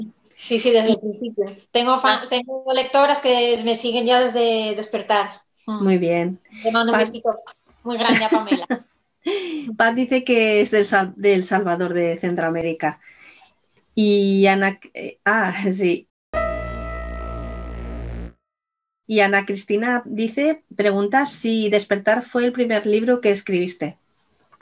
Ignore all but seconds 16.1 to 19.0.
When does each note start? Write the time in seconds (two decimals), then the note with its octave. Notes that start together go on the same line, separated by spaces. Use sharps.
16.34 A#1 D#5 E5